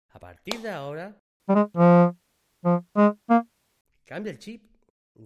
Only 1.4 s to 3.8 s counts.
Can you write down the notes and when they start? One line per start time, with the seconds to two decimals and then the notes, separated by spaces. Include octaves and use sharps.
1.49 G3
1.55 G#3
1.77 F3
2.65 F3
2.97 G#3
3.30 A#3